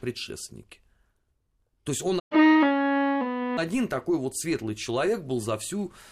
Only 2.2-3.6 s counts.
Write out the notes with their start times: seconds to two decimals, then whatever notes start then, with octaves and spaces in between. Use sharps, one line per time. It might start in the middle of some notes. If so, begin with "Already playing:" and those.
2.33 D#4
2.62 C#4
3.21 B3